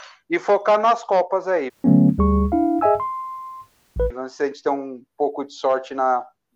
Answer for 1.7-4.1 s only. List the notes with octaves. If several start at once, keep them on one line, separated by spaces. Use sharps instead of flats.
D3 F#3 A3 B3 C#4
D2 G3 G#4 C#6
D4 E4 F5
G#4 D#5 E5 G#5 E6
C6
A1 B4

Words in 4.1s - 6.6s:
Vamos ver se a gente tem um pouco de sorte na,